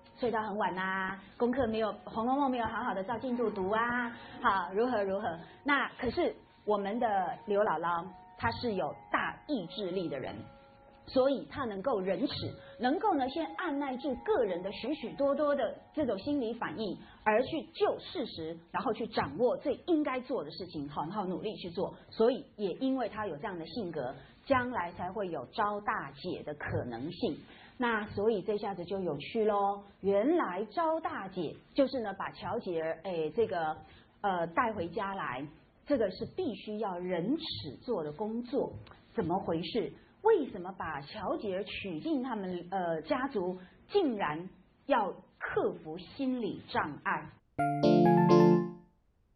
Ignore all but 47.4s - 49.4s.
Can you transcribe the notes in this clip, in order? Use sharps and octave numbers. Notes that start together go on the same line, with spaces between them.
D3 F5
F3 A3 D4 F4
D3 G#5
A5
F3 A3 D4 F4 C6
A5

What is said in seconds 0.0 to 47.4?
睡到很晚呐，功课没有《红楼梦》没有好好的照进度读啊，好如何如何？那可是我们的刘姥姥，他是有大意志力的人。所以他能够忍耻，能够呢先按耐住个人的许许多多的这种心理反应，而去就事实，然后去掌握最应该做的事情，好好努力去做。所以也因为他有这样的性格，将来才会有招大姐的可能性。那所以这下子就有趣喽。原来招大姐就是呢把乔姐儿哎这个呃带回家来，这个是必须要忍耻做的工作，怎么回事？为什么把乔姐娶进他们呃家族，竟然要克服心理障碍？